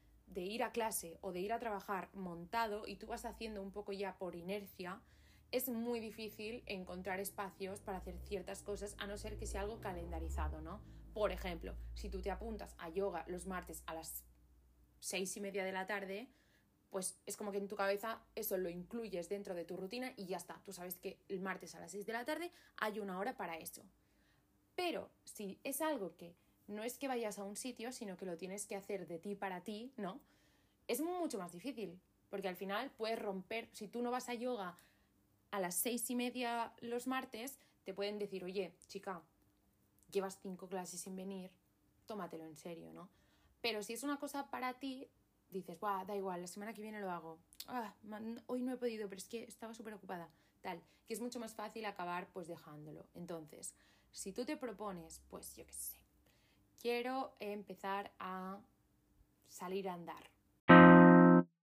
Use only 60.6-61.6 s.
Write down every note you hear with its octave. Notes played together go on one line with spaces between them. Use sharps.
F3 C4 D#4